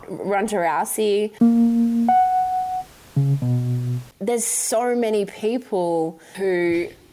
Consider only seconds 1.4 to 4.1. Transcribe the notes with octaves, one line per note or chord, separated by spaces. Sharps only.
A#3
F#5
C#3
B2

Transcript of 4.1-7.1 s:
There's so many people who